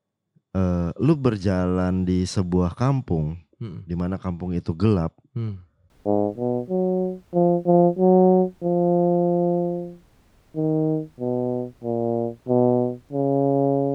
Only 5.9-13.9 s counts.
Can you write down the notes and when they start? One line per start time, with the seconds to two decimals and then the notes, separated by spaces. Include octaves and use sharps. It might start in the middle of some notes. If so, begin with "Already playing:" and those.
6.06 G#2
6.37 B2
6.70 F#3
7.34 F3
7.66 F3
7.99 F#3
8.63 F3
10.56 D#3
11.20 B2
11.84 A#2
12.48 B2
13.13 C#3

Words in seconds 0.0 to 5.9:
eh, lu berjalan di sebuah kampung, Mm, di mana kampung itu gelap, mm,